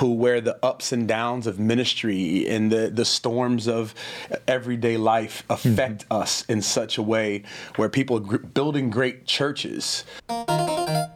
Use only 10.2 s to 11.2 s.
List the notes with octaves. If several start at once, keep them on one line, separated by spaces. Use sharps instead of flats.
A#3
D#3 F4 A#4
F4
C4 D#4
F4
D#3 G5
F5